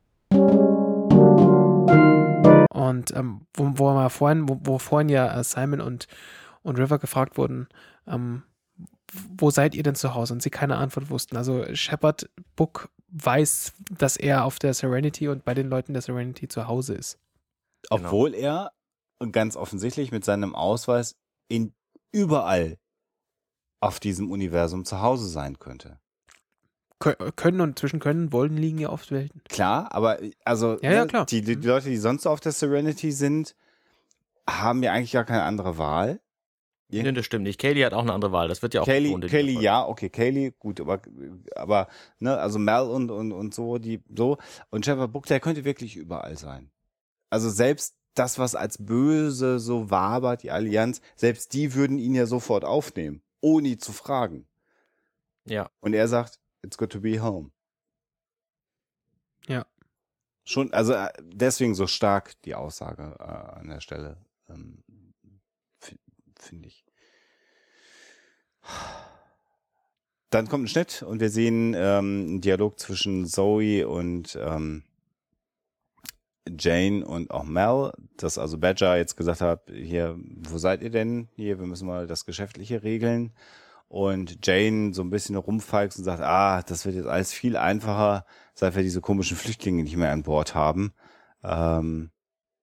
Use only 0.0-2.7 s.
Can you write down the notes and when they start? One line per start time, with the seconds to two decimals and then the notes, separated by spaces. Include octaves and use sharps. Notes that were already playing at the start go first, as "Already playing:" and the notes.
0.31 G3 C#4
0.48 G#3 C#4
1.10 D3 F#3 G3 A#3 D4
1.38 F#3 D4 F4
1.88 D#3 F4 F5
2.44 D3 F3 G#3 D#4 B4 D5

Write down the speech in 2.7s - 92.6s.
Und ähm, wo, wo wir vorhin, wo, wo vorhin ja äh, Simon und, und River gefragt wurden, ähm, wo seid ihr denn zu Hause? Und sie keine Antwort wussten. Also Shepard Book weiß, dass er auf der Serenity und bei den Leuten der Serenity zu Hause ist. Genau. Obwohl er und ganz offensichtlich mit seinem Ausweis in überall auf diesem Universum zu Hause sein könnte. Kö- Können und zwischen können, wollen liegen ja oft Welten. Klar, aber also Ja, ja, ne, klar. Die, die, die Leute, die sonst so auf der Serenity sind, haben ja eigentlich gar keine andere Wahl. Nee, das stimmt nicht. Kaylee hat auch eine andere Wahl. Das wird ja auch Kaylee, Kaylee, ja, okay, Kaylee, gut, aber, aber, ne, also Mel und, und, und so, die, so. Und Trevor Book, der könnte wirklich überall sein. Also selbst das, was als böse so wabert, die Allianz, selbst die würden ihn ja sofort aufnehmen, ohne ihn zu fragen. Ja. Und er sagt, it's good to be home. Ja. Schon, also äh, deswegen so stark die Aussage äh, an der Stelle, ähm, fi- finde ich. Dann kommt ein Schnitt und wir sehen ähm, einen Dialog zwischen Zoe und ähm, Jane und auch Mel, dass also Badger jetzt gesagt hat, hier, wo seid ihr denn? Hier, wir müssen mal das Geschäftliche regeln. Und Jane so ein bisschen rumfeixt und sagt, ah, das wird jetzt alles viel einfacher, seit wir diese komischen Flüchtlinge nicht mehr an Bord haben. Ähm,